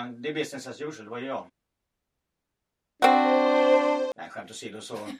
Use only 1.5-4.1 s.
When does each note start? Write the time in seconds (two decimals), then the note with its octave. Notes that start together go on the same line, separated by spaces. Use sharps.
3.02 C4 D4 F#4 C5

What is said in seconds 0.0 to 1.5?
Det är business as usual, det var ju jag.